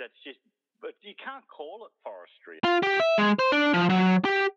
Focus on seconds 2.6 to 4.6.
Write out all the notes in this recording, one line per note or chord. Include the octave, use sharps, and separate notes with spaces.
F4
G4
E5
G#3
C5
D4
F3
F#3
G4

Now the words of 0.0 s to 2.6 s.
That's just, but you can't call it forestry.